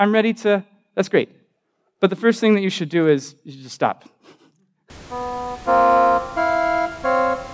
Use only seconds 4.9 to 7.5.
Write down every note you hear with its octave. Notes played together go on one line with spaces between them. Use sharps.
B3
A#3 C4 F4
E4 F5
C4 C#5 F5